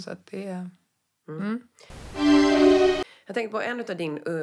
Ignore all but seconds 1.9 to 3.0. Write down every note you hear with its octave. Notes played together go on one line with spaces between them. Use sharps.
D4 G4 E5 C6 G6
F#4 D#5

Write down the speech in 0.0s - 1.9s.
Så att det mm. Mm.